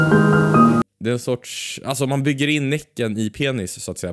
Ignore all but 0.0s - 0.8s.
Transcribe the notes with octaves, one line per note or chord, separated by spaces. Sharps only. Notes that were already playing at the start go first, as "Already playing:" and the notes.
Already playing: D#3 F6
G#3 G6
F6
A#2 D#6